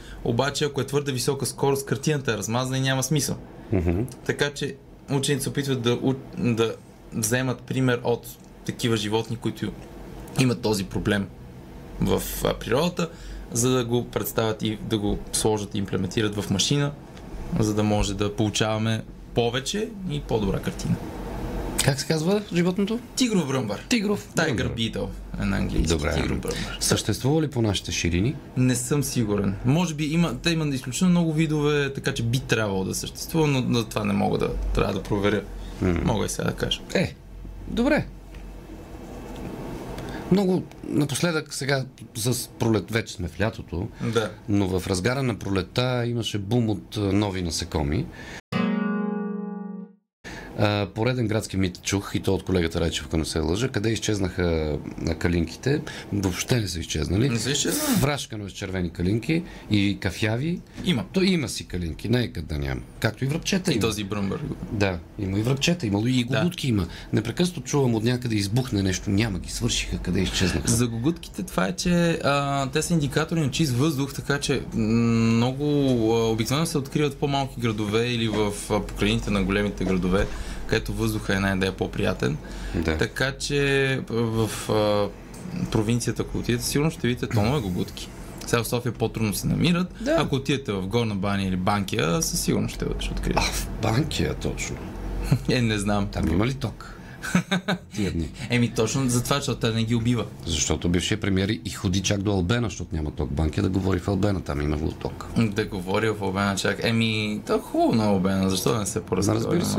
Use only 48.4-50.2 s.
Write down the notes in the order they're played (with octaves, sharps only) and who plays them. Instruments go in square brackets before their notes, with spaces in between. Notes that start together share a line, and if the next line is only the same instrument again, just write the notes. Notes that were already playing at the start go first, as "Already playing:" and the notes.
[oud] F#3 G#3 A#3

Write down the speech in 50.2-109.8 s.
А, пореден градски мит чух, и то от колегата Райчев, ако не се лъжа, къде изчезнаха калинките. Въобще не са изчезнали. Не са изчезнали? Врашкано с червени калинки и кафяви. Има. То има си калинки, не е къде да няма. Както и връбчета И има. този бръмбър. Да, има и връбчета, има и гугутки има. Непрекъснато чувам от някъде избухне нещо, няма ги свършиха, къде изчезнаха. За гугутките това е, че а, те са индикатори на чист въздух, така че много а, обикновено се откриват по-малки градове или в а, покрайните на големите градове, където въздуха е най-да по-приятен. Да. Така че в а, провинцията, ако отидете, сигурно ще видите тонове гугутки. Сега в София по-трудно се намират. Да. Ако отидете в Горна баня или Банкия, със сигурност ще, ще откриете. А, в банкия точно. Е, не знам. Там има ли ток? Тия дни. Еми точно за това, защото те не ги убива. Защото бившия премиер и ходи чак до Албена, защото няма ток. Банкия да говори в Албена, там има го ток. Да говоря в Албена чак. Еми, то е хубаво на Албена, защо да не се поразговаря Разбира се.